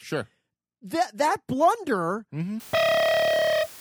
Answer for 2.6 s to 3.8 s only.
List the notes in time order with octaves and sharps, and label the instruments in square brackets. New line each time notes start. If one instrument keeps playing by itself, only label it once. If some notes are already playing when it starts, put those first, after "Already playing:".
[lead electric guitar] D#5 E5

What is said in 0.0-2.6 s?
sure. that that blunder Mhm.